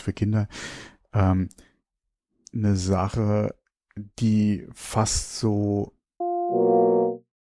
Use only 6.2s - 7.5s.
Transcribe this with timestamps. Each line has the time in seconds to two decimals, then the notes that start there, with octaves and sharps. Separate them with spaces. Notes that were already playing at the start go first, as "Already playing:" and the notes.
Already playing: F4
6.51 B2 F#3 A#3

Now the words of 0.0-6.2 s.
für Kinder, ähm, eine Sache, die fast so